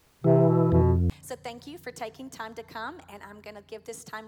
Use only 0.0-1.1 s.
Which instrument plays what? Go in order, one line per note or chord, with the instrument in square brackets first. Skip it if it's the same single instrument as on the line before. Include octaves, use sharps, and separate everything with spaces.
[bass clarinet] C3 [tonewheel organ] E3
[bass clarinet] B2
[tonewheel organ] F2 [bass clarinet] B2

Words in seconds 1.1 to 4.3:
So thank you for taking time to come, and I'm going to give this time